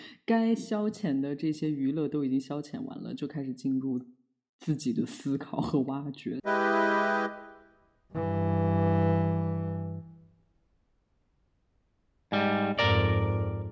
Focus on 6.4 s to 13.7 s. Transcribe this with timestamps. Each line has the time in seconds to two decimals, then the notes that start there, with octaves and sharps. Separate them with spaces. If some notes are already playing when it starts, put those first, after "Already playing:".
6.46 G#3 E4 G4 B4 D#5
8.14 G2 E3
12.32 G#2 G3
12.79 F2 G#2 A#4 D5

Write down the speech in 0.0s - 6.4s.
该消遣的这些娱乐都已经消遣完了，就开始进入自己的思考和挖掘。